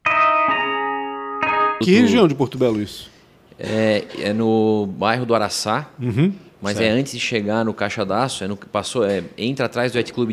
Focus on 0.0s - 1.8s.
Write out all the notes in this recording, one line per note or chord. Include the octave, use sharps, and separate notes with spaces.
D#4 E4 D#5
C#4 G#4 A#5
D#4 G#4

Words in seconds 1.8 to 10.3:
Em que região de Porto Belo isso? É, é no bairro do Araçá, uhum, mas é certo. é antes de chegar no Caixadaço, é no, passou, é, entra atrás do Et Clube